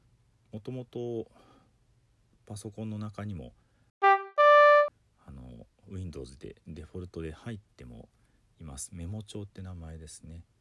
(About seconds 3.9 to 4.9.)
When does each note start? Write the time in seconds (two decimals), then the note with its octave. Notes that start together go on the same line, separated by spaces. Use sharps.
4.03 G4
4.39 D5